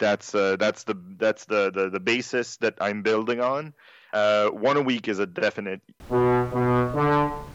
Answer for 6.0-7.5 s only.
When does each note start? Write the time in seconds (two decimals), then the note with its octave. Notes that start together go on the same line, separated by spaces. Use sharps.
6.11 B2
6.53 B2
6.94 D3